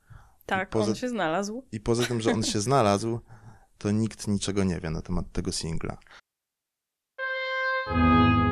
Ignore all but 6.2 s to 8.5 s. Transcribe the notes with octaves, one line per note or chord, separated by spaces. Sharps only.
C5
G#1 E2 G#4